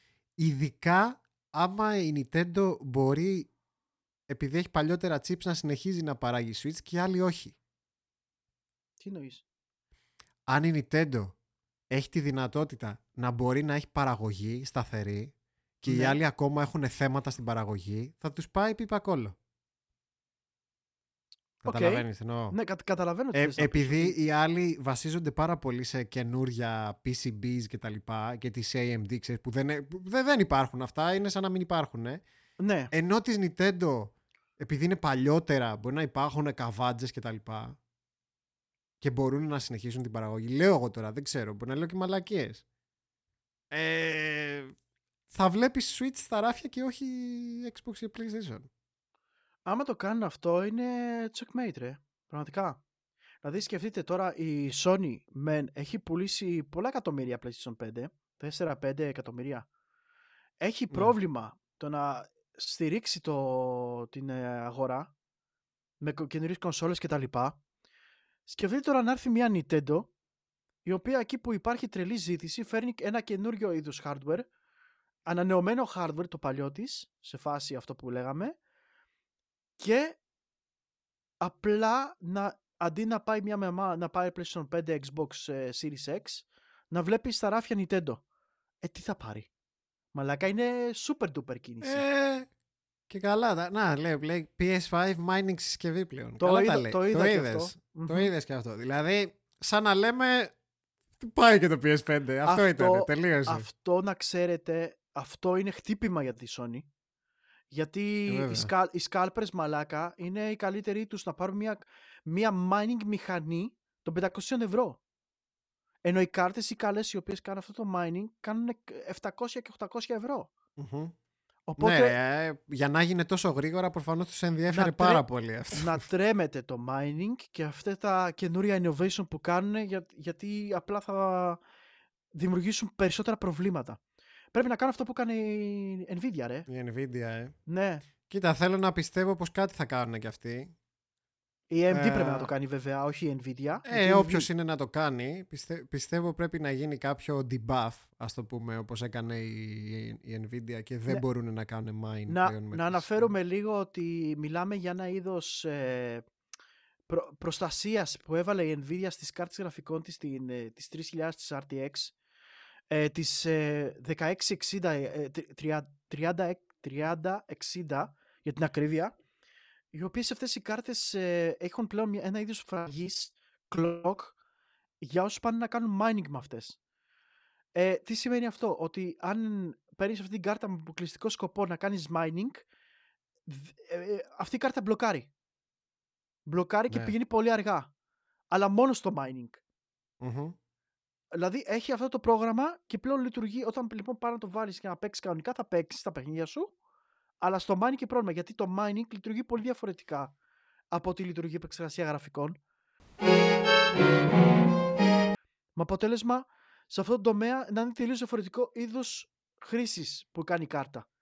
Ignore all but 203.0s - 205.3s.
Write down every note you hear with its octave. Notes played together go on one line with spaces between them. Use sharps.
F3 G#3 F#4 G#4 A#4 C#5
A4 C#5 E6 G6
D3 D#3 F#3 F4 A#4 B4
D#3 F3 F#3 G#3 A#3 B3
C5
G3 D#4 G#4 A#4 D#5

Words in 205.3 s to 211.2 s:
Με αποτέλεσμα σε αυτό το τομέα να είναι τελείως διαφορετικό είδος χρήσης που κάνει η κάρτα.